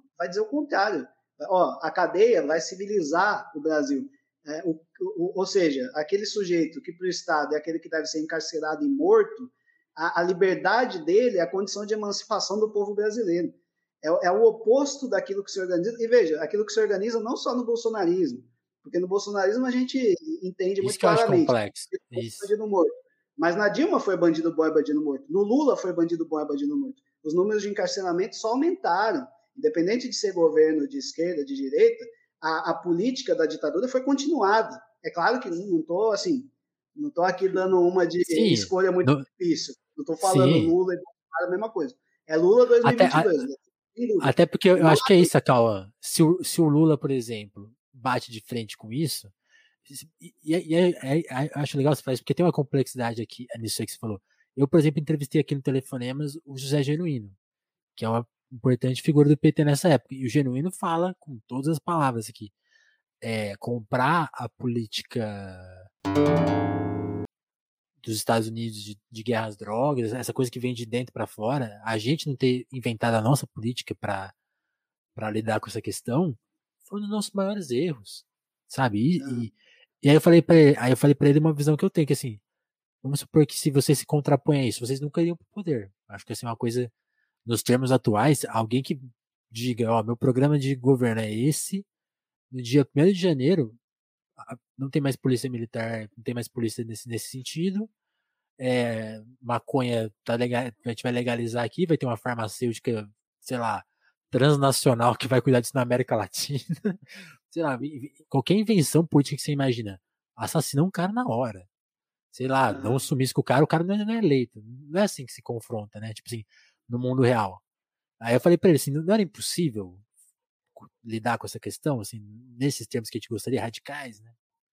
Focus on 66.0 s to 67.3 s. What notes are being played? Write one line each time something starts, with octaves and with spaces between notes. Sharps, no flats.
G2
D3
E2
F2
G#2